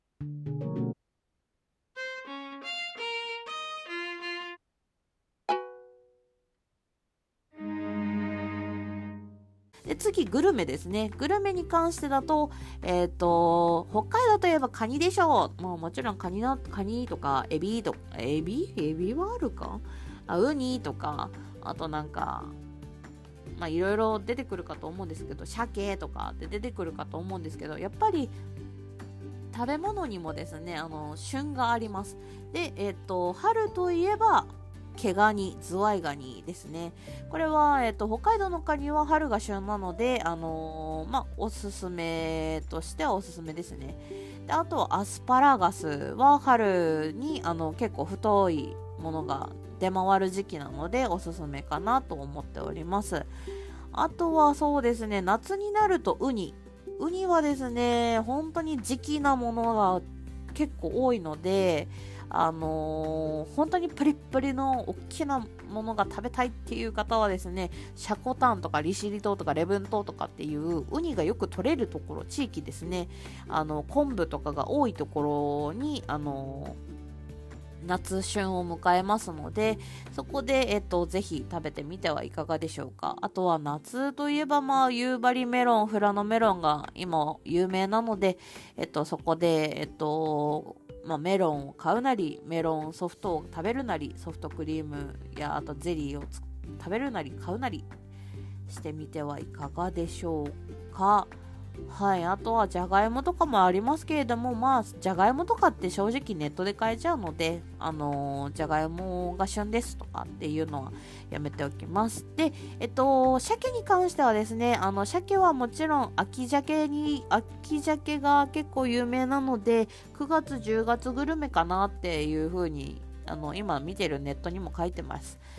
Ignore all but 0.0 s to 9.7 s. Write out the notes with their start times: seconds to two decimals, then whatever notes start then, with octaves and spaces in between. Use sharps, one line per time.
0.21 D3
0.46 B2 D3 G#4
0.61 F3 A3 A#3 A#4 C#5
0.76 B2 A3 B3 C#4 F#4
1.96 C5
2.27 C#4
2.63 F5
2.97 A#4
3.46 D#5
3.88 F4
4.21 F4
5.49 F#4 B4 G#5
7.56 G2 G#3 D#4